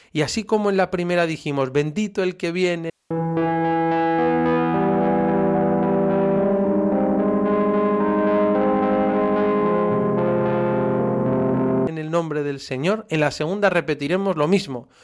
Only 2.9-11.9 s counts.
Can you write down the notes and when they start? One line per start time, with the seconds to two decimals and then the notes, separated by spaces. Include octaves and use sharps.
3.11 E3
3.37 E3
3.65 E3
3.91 E3
4.18 B3
4.46 B3
4.74 G3
5.01 E3
5.28 G3
5.55 B3
5.83 G3
6.09 G3
6.36 G#3
6.64 D#4
6.92 C4
7.18 G#3
7.45 G#3
7.73 G#3
8.00 D#4
8.27 G#3
8.55 C4
8.82 C4
9.09 G#3
9.36 G#3
9.63 F3
9.91 C3
10.18 F3
10.46 F3
10.72 C3
10.99 A#3
11.26 C3
11.54 C3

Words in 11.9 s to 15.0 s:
en el nombre del Señor, en la segunda repetiremos lo mismo,